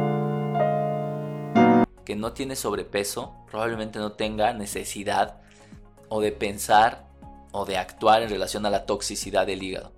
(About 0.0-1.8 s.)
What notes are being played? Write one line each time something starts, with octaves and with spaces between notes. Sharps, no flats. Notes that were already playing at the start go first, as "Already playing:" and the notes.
Already playing: D3 G#3 D4 F4 F5
F5
D#5
A#2 F#3 B3 D#4 F5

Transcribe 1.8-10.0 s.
que no tiene sobrepeso, probablemente no tenga necesidad o de pensar o de actuar en relación a la toxicidad del hígado.